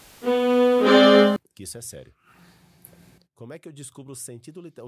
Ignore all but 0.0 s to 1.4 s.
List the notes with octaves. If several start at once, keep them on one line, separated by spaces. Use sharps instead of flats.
B3
G#3 C4 D5